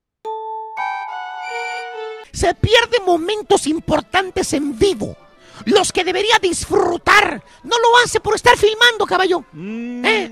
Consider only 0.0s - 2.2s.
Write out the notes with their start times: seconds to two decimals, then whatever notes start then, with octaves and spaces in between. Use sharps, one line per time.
0.25 A4 A5
0.77 G5 G#5 B5 C#7
1.10 F#5
1.43 A#4 D7
1.91 A4